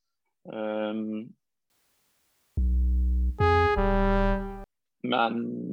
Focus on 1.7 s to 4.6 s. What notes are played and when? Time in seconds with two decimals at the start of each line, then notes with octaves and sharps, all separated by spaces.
2.57 B1
3.40 F2 G#4
3.77 D1 G3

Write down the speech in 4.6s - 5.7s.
men